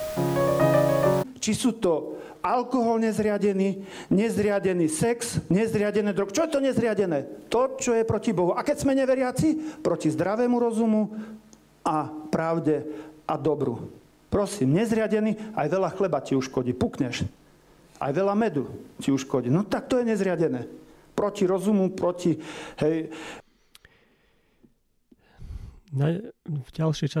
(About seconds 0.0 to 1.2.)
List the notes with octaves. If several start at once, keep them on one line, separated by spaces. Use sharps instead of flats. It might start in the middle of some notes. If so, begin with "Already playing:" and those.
Already playing: D#5
C#3 F3
C#5
D5
C#3 E3 D#5
D5
C#5
C#3 F#3 D5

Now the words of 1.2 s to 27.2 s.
či sú to alkohol nezriadený, nezriadený sex, nezriadené drog. Čo je to nezriadené? To, čo je proti Bohu. A keď sme neveriaci, proti zdravému rozumu a pravde a dobru. Prosím, nezriadený, aj veľa chleba ti uškodí. Pukneš. Aj veľa medu ti uškodí. No tak to je nezriadené. Proti rozumu, proti... Hej, na, v ďalšej